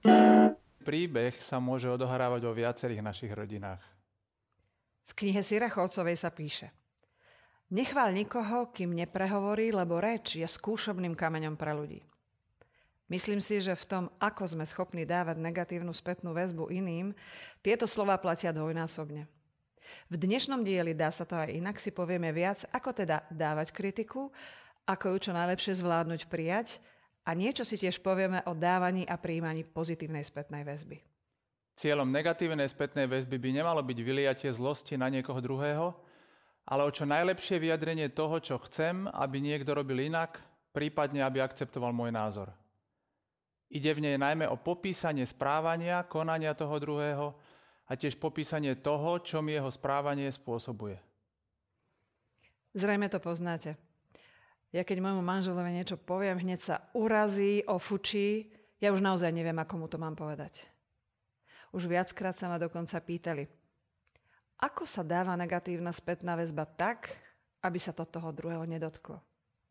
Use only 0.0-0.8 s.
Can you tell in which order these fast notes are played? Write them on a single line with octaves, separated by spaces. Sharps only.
A3 F#4 D#4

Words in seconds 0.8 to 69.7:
príbeh sa môže odohrávať vo viacerých našich rodinách. V knihe Sirachovcovej sa píše Nechvál nikoho, kým neprehovorí, lebo reč je skúšobným kameňom pre ľudí. Myslím si, že v tom, ako sme schopní dávať negatívnu spätnú väzbu iným, tieto slova platia dvojnásobne. V dnešnom dieli dá sa to aj inak, si povieme viac, ako teda dávať kritiku, ako ju čo najlepšie zvládnuť prijať a niečo si tiež povieme o dávaní a príjmaní pozitívnej spätnej väzby. Cieľom negatívnej spätnej väzby by nemalo byť vyliatie zlosti na niekoho druhého, ale o čo najlepšie vyjadrenie toho, čo chcem, aby niekto robil inak, prípadne aby akceptoval môj názor. Ide v nej najmä o popísanie správania, konania toho druhého a tiež popísanie toho, čo mi jeho správanie spôsobuje. Zrejme to poznáte. Ja keď môjmu manželovi niečo poviem, hneď sa urazí, ofučí. Ja už naozaj neviem, ako mu to mám povedať. Už viackrát sa ma dokonca pýtali, ako sa dáva negatívna spätná väzba tak, aby sa to toho druhého nedotklo.